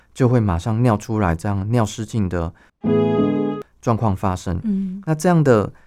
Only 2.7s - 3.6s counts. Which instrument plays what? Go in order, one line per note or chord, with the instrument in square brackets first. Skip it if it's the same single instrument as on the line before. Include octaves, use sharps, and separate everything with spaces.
[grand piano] A2 E3 B3 [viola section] G#4
[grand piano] D3 G#3 B3